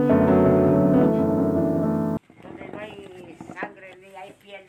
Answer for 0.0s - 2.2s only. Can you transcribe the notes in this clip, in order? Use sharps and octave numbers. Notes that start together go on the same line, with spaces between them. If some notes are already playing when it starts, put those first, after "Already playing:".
Already playing: D3 B3
F#2 A3
F#2 F#3
D3 A3
D3
F#3
F#2
B3
E3 A3
F#2
D4
F#2
E3 D4
E3
A3